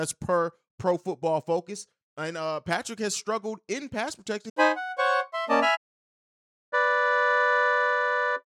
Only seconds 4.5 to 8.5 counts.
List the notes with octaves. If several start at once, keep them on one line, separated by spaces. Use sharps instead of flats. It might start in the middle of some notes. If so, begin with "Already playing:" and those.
D#4 C5 G#5 B5
F#5
C5 C#5 F#5 C#6
E5 C6
A#3 C#4 D5 D#5 A5
E5 G#5 B5 F6
B4 D5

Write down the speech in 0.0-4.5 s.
That's per pro football focus. And uh, Patrick has struggled in pass protection.